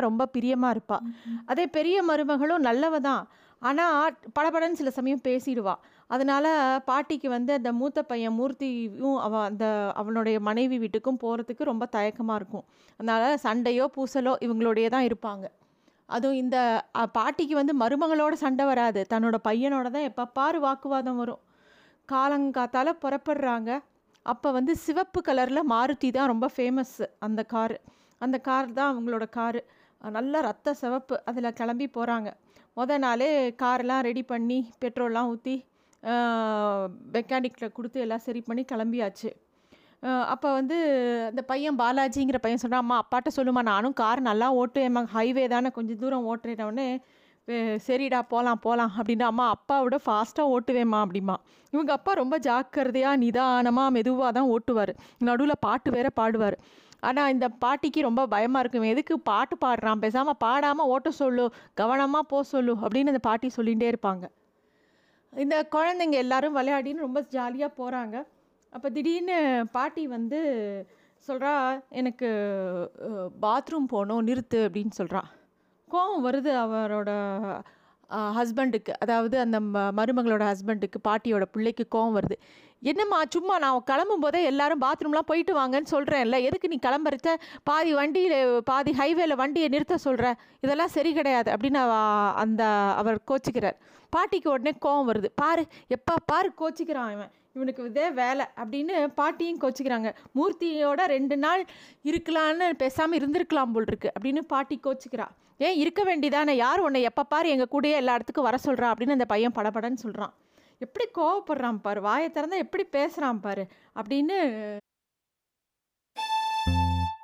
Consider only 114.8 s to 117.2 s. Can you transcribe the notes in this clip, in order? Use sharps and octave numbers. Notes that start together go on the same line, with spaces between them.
A5
F2 C4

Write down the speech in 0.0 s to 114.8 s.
ரொம்ப பிரியமாக இருப்பா. அதே பெரிய மருமகளும் நல்லவ தான். ஆனால் படபடன்னு சில சமயம் பேசிடுவா. அதனால பாட்டிக்கு வந்து அந்த மூத்த பையன் மூர்த்தியும் அவ அந்த அவனுடைய மனைவி வீட்டுக்கும் போகிறதுக்கு ரொம்ப தயக்கமாக இருக்கும். அதனால் சண்டையோ பூசலோ இவங்களோடையே தான் இருப்பாங்க. அதுவும் இந்த பாட்டிக்கு வந்து மருமகளோட சண்டை வராது. தன்னோட பையனோட தான் எப்போ பாரு வாக்குவாதம் வரும். காலங்காத்தால புறப்படுறாங்க. அப்போ வந்து சிவப்பு கலரில் மாருதி தான் ரொம்ப ஃபேமஸ் அந்த காரு அந்த கார் தான் அவங்களோட காரு நல்ல ரத்த சிவப்பு அதில் கிளம்பி போகிறாங்க முத நாளே காரெல்லாம் ரெடி பண்ணி பெட்ரோல்லாம் ஊற்றி மெக்கானிக்கில் கொடுத்து எல்லாம் சரி பண்ணி கிளம்பியாச்சு. அப்போ வந்து அந்த பையன் பாலாஜிங்கிற பையன் சொன்னான் அம்மா அப்பாட்ட சொல்லுமா நானும் கார் நல்லா ஓட்டுவேன் ஹைவே தானே கொஞ்சம் தூரம் ஓட்டுறேன்னொடனே சரிடா போகலாம் போகலாம் அப்படின்னா அம்மா அப்பாவோட ஃபாஸ்ட்டாக ஓட்டுவேம்மா அப்படிமா இவங்க அப்பா ரொம்ப ஜாக்கிரதையாக நிதானமாக மெதுவாக தான் ஓட்டுவார். நடுவில் பாட்டு வேற பாடுவார். ஆனால் இந்த பாட்டிக்கு ரொம்ப பயமாக இருக்கும். எதுக்கு பாட்டு பாடுறான்? பேசாமல் பாடாமல் ஓட்ட சொல்லு கவனமாக போக சொல்லு அப்படின்னு அந்த பாட்டி சொல்லிகிட்டே இருப்பாங்க. இந்த குழந்தைங்க எல்லாரும் விளையாடின்னு ரொம்ப ஜாலியாக போகிறாங்க அப்போ திடீர்னு பாட்டி வந்து சொல்கிறா எனக்கு பாத்ரூம் போகணும் நிறுத்து அப்படின்னு சொல்கிறா கோவம் வருது அவரோட ஹஸ்பண்டுக்கு அதாவது அந்த ம- மருமகளோட ஹஸ்பண்டுக்கு பாட்டியோட பிள்ளைக்கு கோவம் வருது. என்னம்மா சும்மா நான் கிளம்பும் போதே எல்லாரும் பாத்ரூம்லாம் போயிட்டு வாங்கன்னு சொல்கிறேன்ல எதுக்கு நீ கிளம்புறச்ச? பாதி வண்டியில் பாதி ஹைவேல வண்டியை நிறுத்த சொல்கிற இதெல்லாம் சரி கிடையாது அப்படின்னு அந்த அவர் கோச்சிக்கிறார். பாட்டிக்கு உடனே கோவம் வருது. பாரு எப்போ பாரு கோச்சிக்கிறான் இவன். இவனுக்கு இதே வேலை அப்படின்னு பாட்டியும் கோச்சிக்கிறாங்க. மூர்த்தியோட ரெண்டு நாள் இருக்கலான்னு பேசாமல் இருந்திருக்கலாம் போல் இருக்கு அப்படின்னு பாட்டி கோச்சிக்கிறா. ஏன் இருக்க வேண்டியதானே யார் உன்னை எப்போ பாரு எங்கள் கூடயே எல்லா இடத்துக்கும் வர சொல்கிறா அப்படின்னு அந்த பையன் படபடன்னு சொல்கிறான் எப்படி கோவப்படுறான் பாரு வாயை திறந்தா எப்படி பேசுகிறான் பாரு அப்படின்னு